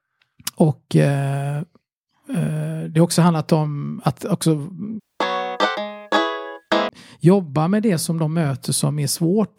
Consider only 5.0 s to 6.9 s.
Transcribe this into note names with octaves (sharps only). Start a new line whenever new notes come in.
F#3 B3 C#5
G4 A4 C5 D#5 F#5
G#3
E4 F#4 G#4 B4 C#5
E3 G#3 A#3 C4 E4